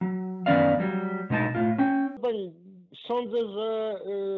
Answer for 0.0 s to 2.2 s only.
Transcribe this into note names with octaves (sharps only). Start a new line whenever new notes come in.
F#3
F#2 D#3 B3 C#4 D5 F5
F#3 G3
B2 G#3 D#4 A5
A2 F4
C#4 G5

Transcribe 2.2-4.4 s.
Pani, sądzę, że